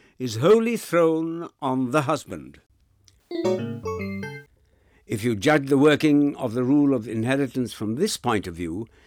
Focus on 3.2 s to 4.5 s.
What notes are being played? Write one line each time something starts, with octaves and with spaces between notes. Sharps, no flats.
E4 F4
A#2 G#3 F#4 C#5 D5 A#5
A2 C#3 A#3
F#2 A4 C#6
G2 G3 C7
C#3 A4 G6 C7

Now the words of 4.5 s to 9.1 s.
If you judge the working of the rule of inheritance from this point of view,